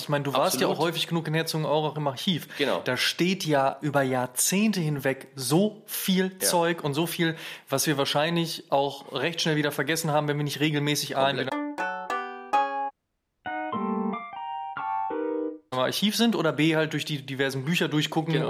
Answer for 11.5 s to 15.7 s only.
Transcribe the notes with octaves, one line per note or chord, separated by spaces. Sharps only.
D4
F#3 A4
B3 G4
C#4 G#4
D#4 F#5
G3 A3 A#3 A4 C6
F5 D6
G5 A#5
G5 A5 C#6 D6 F6
D#4 G4 A#4 B4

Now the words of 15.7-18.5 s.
im Archiv sind oder B, halt durch die diversen Bücher durchgucken genau.